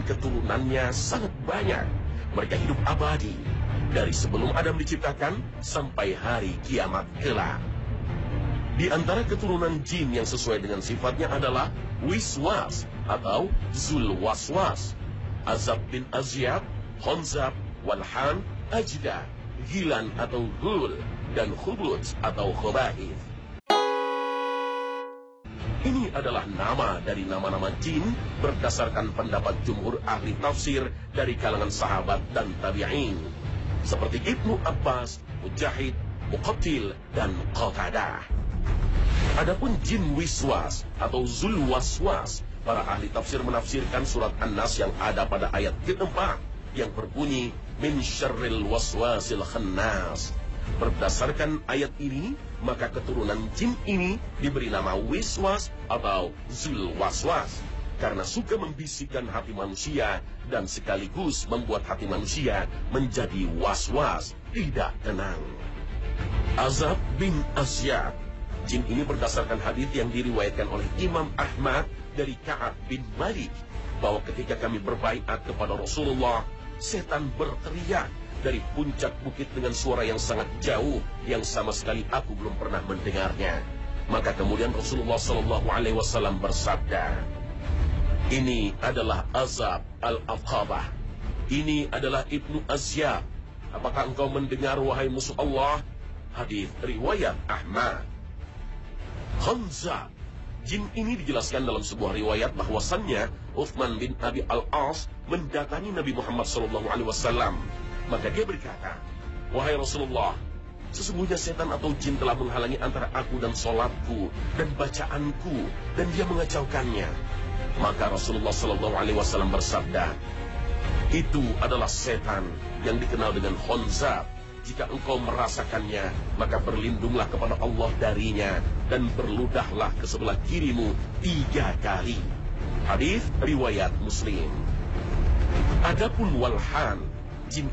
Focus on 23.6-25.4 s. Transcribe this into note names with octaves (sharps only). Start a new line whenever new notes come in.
C#4 G#4 B4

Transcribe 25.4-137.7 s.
Ini adalah nama dari nama-nama jin berdasarkan pendapat jumhur ahli tafsir dari kalangan sahabat dan tabi'in. Seperti Ibnu Abbas, Mujahid, Muqatil, dan Qatadah. Adapun jin wiswas atau zulwaswas, para ahli tafsir menafsirkan surat An-Nas yang ada pada ayat keempat yang berbunyi min syarril waswasil khannas Berdasarkan ayat ini, maka keturunan jin ini diberi nama Wiswas atau Zulwaswas. Karena suka membisikkan hati manusia dan sekaligus membuat hati manusia menjadi was-was, tidak tenang. Azab bin Asyad. Jin ini berdasarkan hadis yang diriwayatkan oleh Imam Ahmad dari Ka'ab bin Malik bahwa ketika kami berbaiat kepada Rasulullah, setan berteriak dari puncak bukit dengan suara yang sangat jauh yang sama sekali aku belum pernah mendengarnya. Maka kemudian Rasulullah Shallallahu Alaihi Wasallam bersabda, ini adalah azab al-aqabah. Ini adalah ibnu Asyab. Apakah engkau mendengar wahai musuh Allah? Hadis riwayat Ahmad. Hamzah Jin ini dijelaskan dalam sebuah riwayat bahwasannya Uthman bin Abi Al-As mendatangi Nabi Muhammad SAW maka dia berkata, Wahai Rasulullah, sesungguhnya setan atau jin telah menghalangi antara aku dan solatku dan bacaanku, dan dia mengacaukannya. Maka Rasulullah Wasallam bersabda, itu adalah setan yang dikenal dengan Honzab. Jika engkau merasakannya, maka berlindunglah kepada Allah darinya dan berludahlah ke sebelah kirimu tiga kali. Hadis riwayat Muslim. Adapun walhan, jin